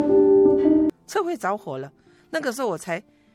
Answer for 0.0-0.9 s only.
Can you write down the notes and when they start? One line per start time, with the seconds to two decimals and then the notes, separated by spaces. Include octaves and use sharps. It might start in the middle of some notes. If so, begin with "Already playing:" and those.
Already playing: D4
0.09 G4
0.45 D4
0.64 D#4